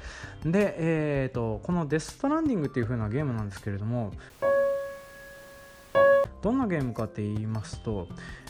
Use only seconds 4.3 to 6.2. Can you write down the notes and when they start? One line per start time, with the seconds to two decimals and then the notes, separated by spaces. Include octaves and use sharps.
4.42 C#5
5.95 C#5